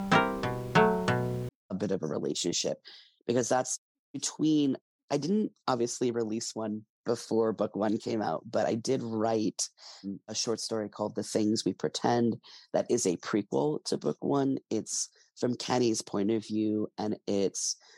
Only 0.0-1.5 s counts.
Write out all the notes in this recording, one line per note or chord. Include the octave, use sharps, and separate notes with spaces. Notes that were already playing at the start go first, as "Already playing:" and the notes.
Already playing: G3
C4 E4 G4 A#4
B2
F#3 A3
B2